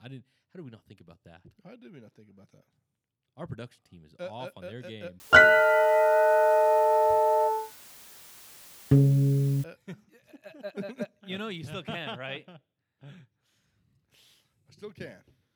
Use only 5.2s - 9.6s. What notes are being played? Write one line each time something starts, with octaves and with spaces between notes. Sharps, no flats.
A4 D#5 F6 F#6 B6
C#3